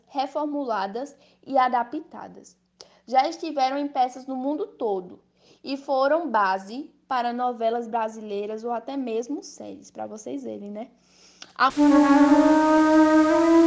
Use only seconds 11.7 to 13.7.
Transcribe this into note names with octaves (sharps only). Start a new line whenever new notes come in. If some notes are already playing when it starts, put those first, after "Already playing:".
D4
C#4
C#4
D4
D#4
E4